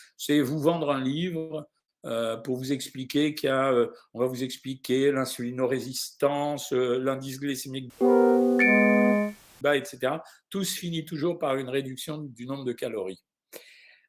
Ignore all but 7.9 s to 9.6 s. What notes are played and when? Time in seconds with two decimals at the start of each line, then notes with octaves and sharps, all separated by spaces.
8.01 B3 G4 A#4 C5
8.59 G#3 A6 C#7 D7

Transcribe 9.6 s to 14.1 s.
bas, etc. Tout se finit toujours par une réduction du nombre de calories.